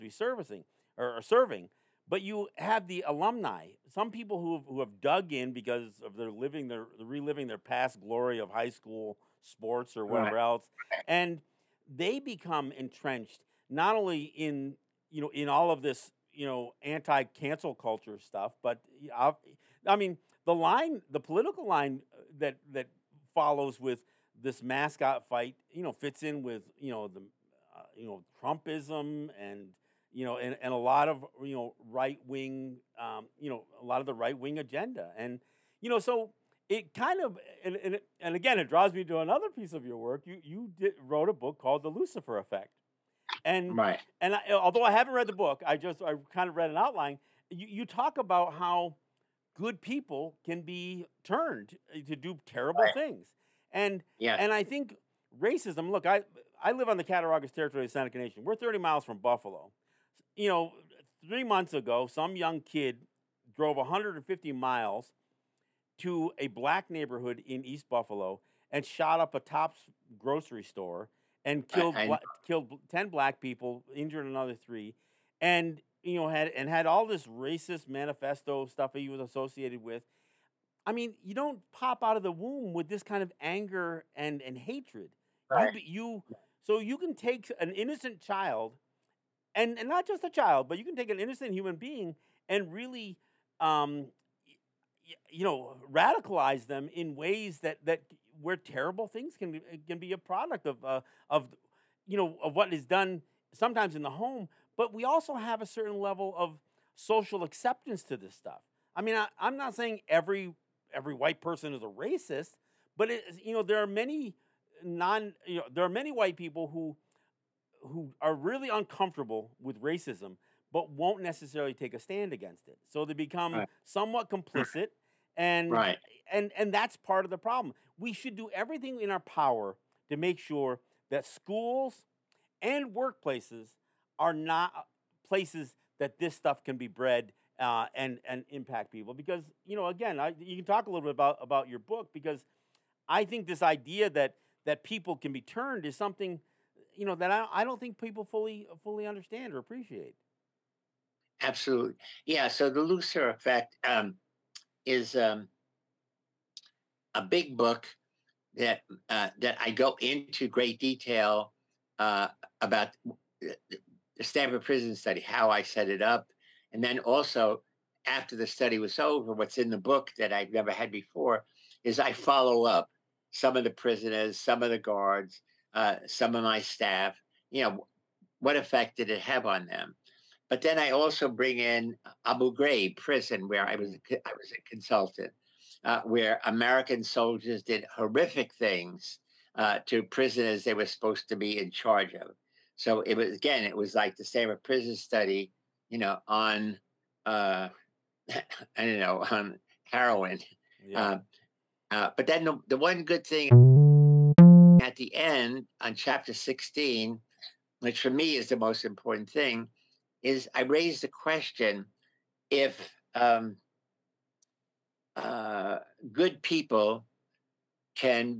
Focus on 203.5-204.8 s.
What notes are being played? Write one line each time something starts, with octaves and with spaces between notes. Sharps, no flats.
B2
C3
D3
F3